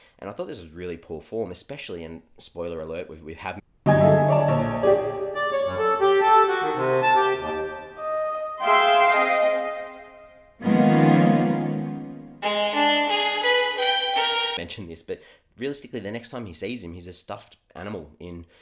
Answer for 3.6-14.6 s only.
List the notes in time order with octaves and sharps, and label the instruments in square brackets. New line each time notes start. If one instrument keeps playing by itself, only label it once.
[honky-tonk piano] G2 F#3 G#6 [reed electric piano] D3 D#5 G#5
[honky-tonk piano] G#4 A4 E5
C#5 D5 A5
A#1 C#5
[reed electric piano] G4 D5 [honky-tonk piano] G#4
[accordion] D5
C#5
F#2
A4
G4
A4
F#4
D#3
C3
A5
G4
D#2
[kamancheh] D#5
[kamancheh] G#4 G5 [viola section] E5 C6 [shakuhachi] F5
[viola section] C4 D#5
[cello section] D#3 F3 G#3 A#3 B3 C#4
[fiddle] G#3
D4
G#4
B4
G5
A#4